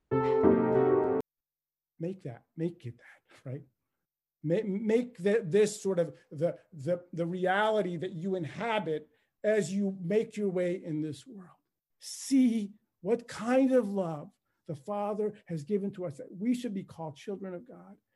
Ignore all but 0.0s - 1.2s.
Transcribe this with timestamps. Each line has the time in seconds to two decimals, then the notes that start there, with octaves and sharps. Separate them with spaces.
0.11 C3 A4
0.43 F#3 A#3 D#4 G4
0.75 C3 F#4